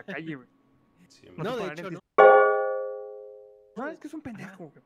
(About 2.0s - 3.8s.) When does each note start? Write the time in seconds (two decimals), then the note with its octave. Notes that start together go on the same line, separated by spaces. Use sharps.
2.18 G#4 C5 D#5 G5